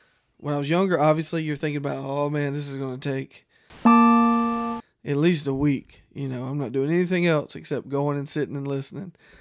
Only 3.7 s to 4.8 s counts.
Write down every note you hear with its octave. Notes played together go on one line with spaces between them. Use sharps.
A#3 A5 D6